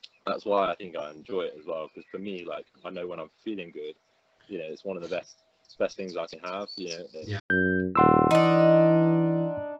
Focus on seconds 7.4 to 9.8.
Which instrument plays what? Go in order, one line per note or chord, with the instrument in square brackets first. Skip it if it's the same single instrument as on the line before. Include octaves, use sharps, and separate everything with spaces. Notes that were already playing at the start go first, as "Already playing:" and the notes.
[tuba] F#2 [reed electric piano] G6
[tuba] D#1 [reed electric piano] F#5 C6 E6
[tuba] E3 [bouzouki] D4 D#4